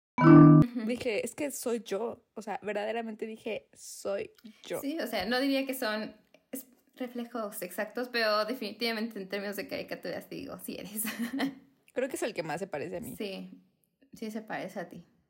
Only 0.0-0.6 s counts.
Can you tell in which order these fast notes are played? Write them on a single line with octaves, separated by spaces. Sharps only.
B3 D#3 E4 D4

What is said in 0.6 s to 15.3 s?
dije, es que soy yo. O sea, verdaderamente dije, soy yo. Sí, o sea, no diría que son reflejos exactos, pero definitivamente en términos de caricaturas digo, sí eres. Creo que es el que más se parece a mí. Sí, sí se parece a ti.